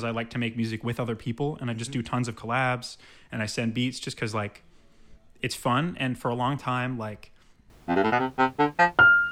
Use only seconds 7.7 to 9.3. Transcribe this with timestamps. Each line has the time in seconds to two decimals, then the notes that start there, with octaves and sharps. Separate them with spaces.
7.88 F2
7.96 G2
8.03 A2
8.12 B2
8.19 C3
8.38 C3
8.59 D3
8.78 F3
8.99 F6